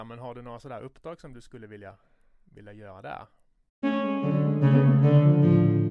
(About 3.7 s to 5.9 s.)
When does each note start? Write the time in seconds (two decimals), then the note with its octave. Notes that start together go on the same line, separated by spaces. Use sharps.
3.82 A3 C#4
4.03 G#3
4.22 D3 F#3
4.43 G#3
4.62 C#3 A3
4.75 B3
4.87 A3
5.03 D3
5.23 F3
5.42 A2 F3
5.62 A2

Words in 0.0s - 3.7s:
Men har du några sådär uppdrag som du skulle vilja, vilja göra där?